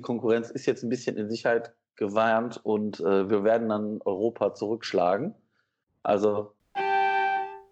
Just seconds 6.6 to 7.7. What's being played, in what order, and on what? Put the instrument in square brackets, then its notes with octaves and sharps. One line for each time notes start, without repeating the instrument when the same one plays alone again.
[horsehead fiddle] G4 A5 [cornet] G5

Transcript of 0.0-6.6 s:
Konkurrenz ist jetzt ein bisschen in Sicherheit gewarnt und äh, wir werden dann Europa zurückschlagen. Also,